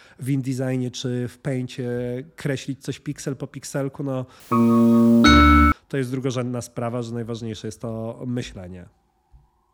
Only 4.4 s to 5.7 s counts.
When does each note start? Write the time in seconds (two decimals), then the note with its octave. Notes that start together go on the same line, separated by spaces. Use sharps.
4.52 A#2 A#3 C#6 D#6
5.24 D2 D4 E6 F#6 C#7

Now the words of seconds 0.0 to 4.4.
w InDesignie, czy w Paintie, kreślić coś piksel po pikselku, no